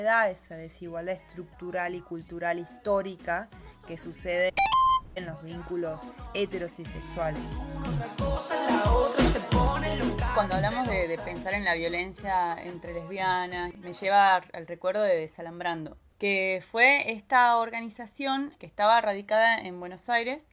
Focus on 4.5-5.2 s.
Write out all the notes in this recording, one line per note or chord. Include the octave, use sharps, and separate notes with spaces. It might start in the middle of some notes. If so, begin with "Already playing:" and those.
G5
A5
C6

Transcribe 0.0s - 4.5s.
da esa desigualdad estructural y cultural histórica que sucede